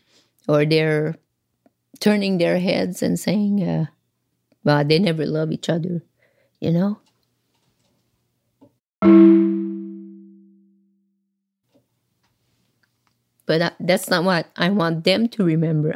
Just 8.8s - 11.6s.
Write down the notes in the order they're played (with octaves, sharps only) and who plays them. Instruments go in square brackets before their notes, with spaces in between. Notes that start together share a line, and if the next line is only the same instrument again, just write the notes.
[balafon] G3 E4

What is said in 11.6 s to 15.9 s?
But that's not what I want them to remember.